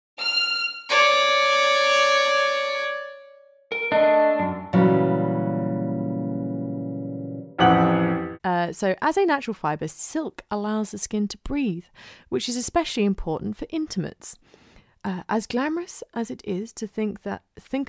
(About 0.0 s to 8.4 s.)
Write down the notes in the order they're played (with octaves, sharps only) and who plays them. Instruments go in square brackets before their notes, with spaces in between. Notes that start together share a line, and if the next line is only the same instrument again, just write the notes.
[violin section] F6
[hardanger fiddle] C#5 D5
[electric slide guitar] A#4
[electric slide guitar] A3 D#5 [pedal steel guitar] D4
[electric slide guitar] F#2
[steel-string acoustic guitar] A#2 C#3 E3 F#3 G3
[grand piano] A1 F2 G4 F#5 F#7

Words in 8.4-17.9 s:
uh, so as a natural fibre, silk allows the skin to breathe, which is especially important for intimates. Uh, as glamorous as it is to think that think